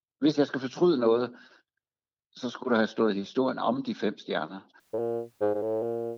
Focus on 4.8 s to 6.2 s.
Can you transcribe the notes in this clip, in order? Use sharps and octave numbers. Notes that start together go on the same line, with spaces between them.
A2
A#2
G#2
G#2
A2
A#2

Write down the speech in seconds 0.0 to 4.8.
hvis jeg skal fortryde noget, så skulle der have stået historien om de fem stjerner.